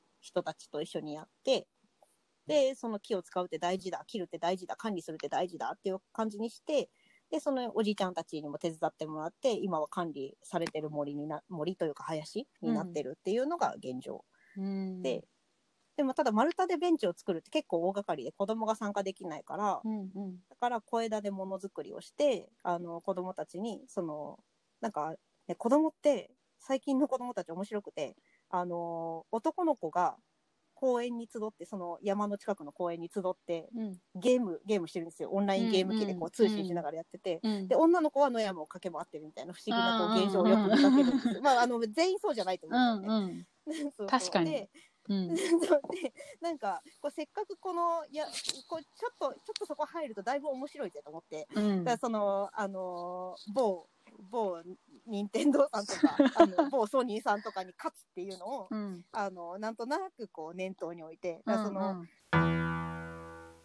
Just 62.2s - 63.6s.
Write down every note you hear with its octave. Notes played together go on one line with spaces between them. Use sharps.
E2